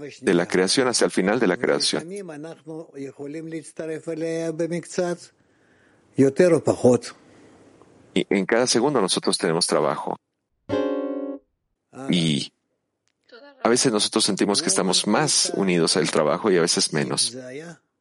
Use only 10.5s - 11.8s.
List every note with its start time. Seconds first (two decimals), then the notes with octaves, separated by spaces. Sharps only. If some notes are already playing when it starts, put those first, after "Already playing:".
10.69 C#4 D4 F#4 G#4 C5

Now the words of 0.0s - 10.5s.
de la creación hasta el final de la creación. Y en cada segundo nosotros tenemos trabajo.